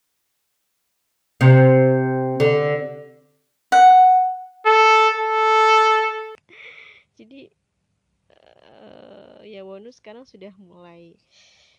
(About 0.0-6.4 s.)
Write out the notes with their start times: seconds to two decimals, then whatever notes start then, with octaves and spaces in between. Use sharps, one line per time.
1.41 C3
2.40 D3
3.72 F#5
4.66 A4
5.18 A4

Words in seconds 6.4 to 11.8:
Jadi uh, ya Wonu sekarang sudah mulai